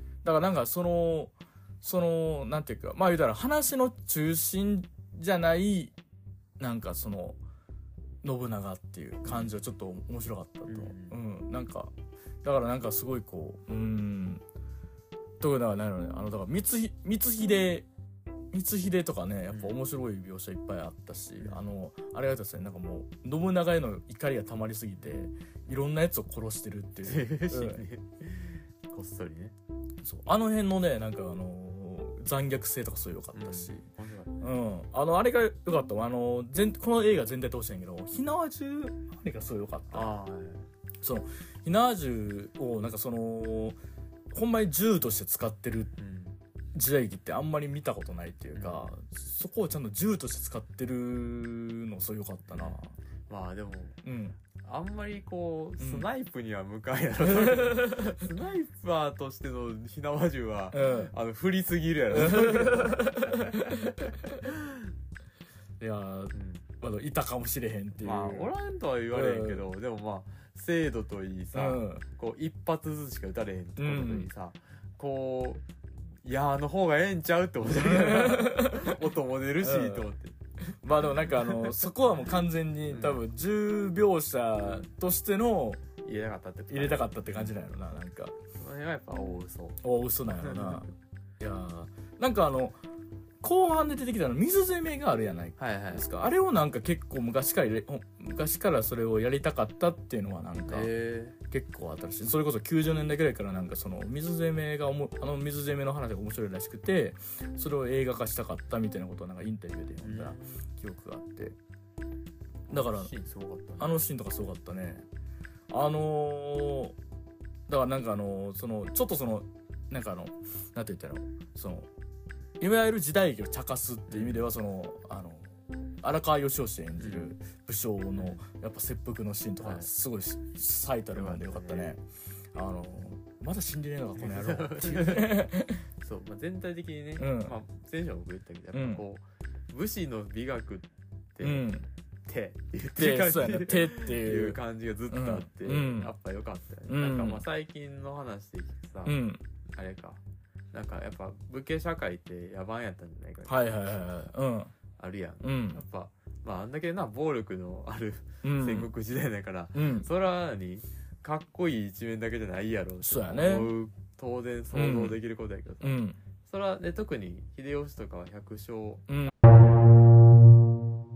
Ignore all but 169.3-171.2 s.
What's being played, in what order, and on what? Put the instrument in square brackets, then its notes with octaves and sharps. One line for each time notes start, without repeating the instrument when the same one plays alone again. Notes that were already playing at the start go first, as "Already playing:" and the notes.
[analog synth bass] A#2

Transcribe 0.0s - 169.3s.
だからなんかそのそのなんていうかまあ言うたら話の中心じゃないなんかその信長っていう感じはちょっと面白かったと、ううん。なんかだからなんかすごいこううん。特にだから何やろね。あのだから光ひ光秀光秀とかねやっぱ面白い描写いっぱいあったし、あのあれがですね。なんかもう信長への怒りが溜まりすぎていろんなやつを殺してるっていう、うん。こっそりね。そう。あの辺のねなんかあのー残虐性とかそういうよかったし、面白いうん。あのあれがよかったわ。あの全この映画全体通してんやけど火縄銃あれがすごいよかった。ああその火縄銃をなんかそのほんまに銃として使ってるうん。時代劇ってあんまり見たことないっていうか、そこをちゃんと銃として使ってるのすごいよかったなまあでもうん。あんまりこうスうんナイプには向かんやろ、スナイパーとしての火縄銃は、うん。あの振りすぎるやろ、 いやーうん。あのいたかもしれへんっていう、まあおらんとは言われへんけど、でもまあ精度といいさ、うん。こう一発ずつしか撃たれへんってことといいさ、こういやあの方がええんちゃうって思って音も出るし、うんと思って まあでもなんかあのそこはもう完全に多分10描写としての 入れたかったって入れたかっったって感じなんやろななんか。たそれはやっぱ大嘘。お嘘なんやろな。いやーなんかあの後半で出てきたの水攻めがあるやないはいはい。ですかあれをなんか結構昔から昔からそれをやりたかったっていうのはなんかえ。結構新しい。それこそ90年代ぐらいからなんかその水攻めがおもあの水攻めの話が面白いらしくて それを映画化したかったみたいなことをなんかインタビューで読んだ記憶があって。だからあのシーンとかすごかったね。あのー、だからなんかあのーその、ちょっとその、なんかあの、なんて言ったらその、いわゆる時代劇を茶化すっていう意味では、その、あの、荒川義義演じる武将の、やっぱ切腹のシーンとか、はい。すごい最たるもんでよかったね。あのーまだ死んでねえのか、この野郎。っていう。そう、まあ、全体的にね、うん。まあ、先週も僕言ったけどやっぱこう、武士の美学って、うん。手って言ってる手っていいうう。感じがずっとあって、うん。やっぱ良かったよね、うん。なんかまあ最近の話でさ、うん。あれかなんかやっぱ武家社会って野蛮やったんじゃないかはいはいはいはい。あるやん、うん。やっぱまああんだけな暴力のあるうん。戦国時代だから、うん。そらにかっこいい一面だけじゃないやろそうやね当然想像できることやけどさ、うん。それはね特に秀吉とかは百姓うん。